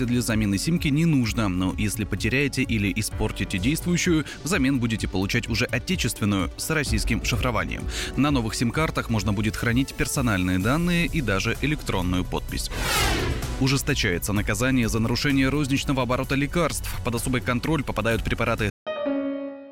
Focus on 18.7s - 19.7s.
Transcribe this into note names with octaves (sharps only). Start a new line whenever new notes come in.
D#5
D5
C#4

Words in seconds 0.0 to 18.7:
для замены симки не нужно, но если потеряете или испортите действующую, взамен будете получать уже отечественную с российским шифрованием. На новых сим-картах можно будет хранить персональные данные и даже электронную подпись. Ужесточается наказание за нарушение розничного оборота лекарств. Под особый контроль попадают препараты